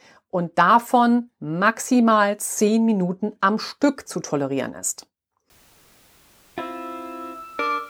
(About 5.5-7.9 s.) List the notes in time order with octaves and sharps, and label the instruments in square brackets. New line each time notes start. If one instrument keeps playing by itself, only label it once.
[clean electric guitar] C4 E4 F4 [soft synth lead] E6
[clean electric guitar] D4 [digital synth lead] A#4 [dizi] D6